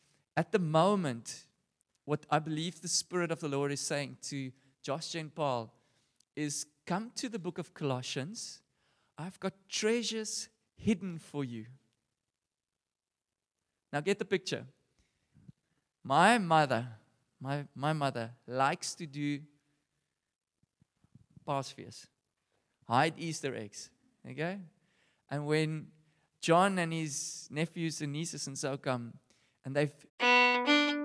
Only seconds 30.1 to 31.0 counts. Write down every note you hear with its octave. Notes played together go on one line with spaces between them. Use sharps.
B3
D4